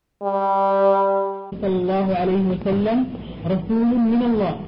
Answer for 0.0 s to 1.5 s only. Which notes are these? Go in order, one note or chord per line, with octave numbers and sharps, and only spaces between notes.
G3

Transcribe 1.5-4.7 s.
صلى الله عليه وسلم رسول من الله